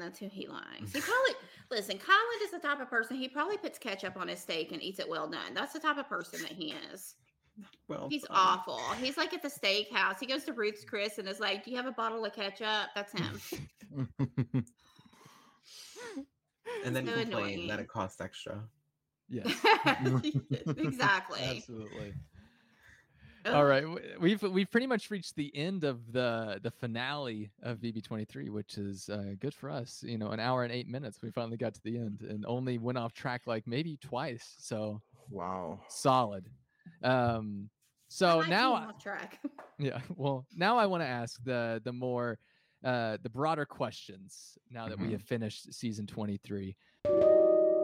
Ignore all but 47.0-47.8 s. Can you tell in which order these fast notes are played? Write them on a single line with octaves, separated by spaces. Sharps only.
D5 F#4 E4 G4 D#5